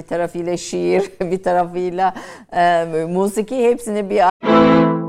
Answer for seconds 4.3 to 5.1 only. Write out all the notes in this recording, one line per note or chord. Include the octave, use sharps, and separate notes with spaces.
E3 A3 C4 E4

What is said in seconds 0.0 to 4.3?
tarafıyla şiir, bir tarafıyla e, musiki hepsini bir